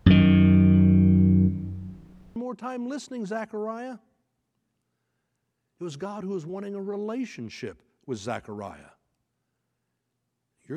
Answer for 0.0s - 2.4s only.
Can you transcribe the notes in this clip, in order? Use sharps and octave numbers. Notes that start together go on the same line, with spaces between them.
F#2 D#3